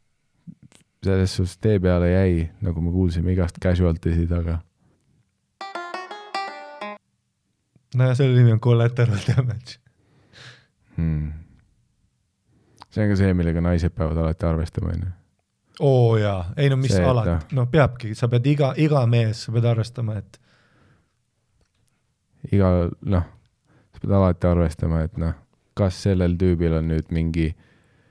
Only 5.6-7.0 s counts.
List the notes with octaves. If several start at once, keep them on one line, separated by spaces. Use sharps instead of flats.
G4
F4
F#4
G#4
G4
D4
G#3